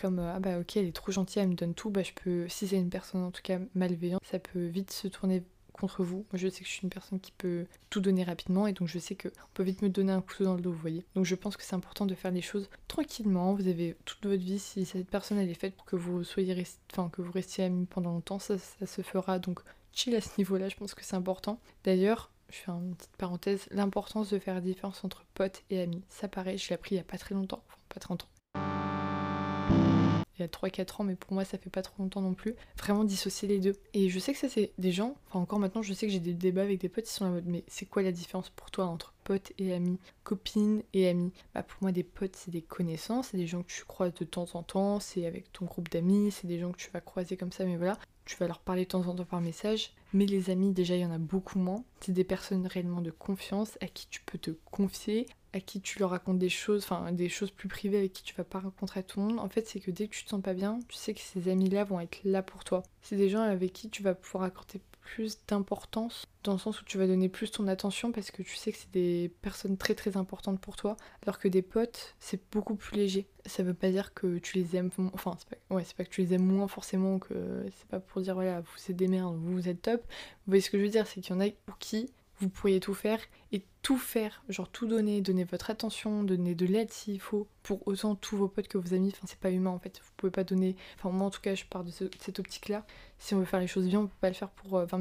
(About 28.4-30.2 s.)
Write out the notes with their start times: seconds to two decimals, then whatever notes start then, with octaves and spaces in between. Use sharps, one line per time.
28.55 F#2 D3 G3
29.69 C2 G#2 E3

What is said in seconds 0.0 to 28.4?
comme ah bah ok, elle est trop gentille, elle me donne tout. Bah je peux, si c'est une personne en tout cas malveillante, ça peut vite se tourner contre vous. Moi, je sais que je suis une personne qui peut tout donner rapidement et donc je sais qu'on peut vite me donner un couteau dans le dos, vous voyez. Donc je pense que c'est important de faire les choses tranquillement. Vous avez toute votre vie, si cette personne elle est faite pour que vous soyez enfin que vous restiez amis pendant longtemps, ça se fera. Donc chill à ce niveau-là, je pense que c'est important. D'ailleurs, je fais une petite parenthèse, l'importance de faire la différence entre potes et amis. Ça pareil, je l'ai appris il y a pas très longtemps, enfin pas très longtemps,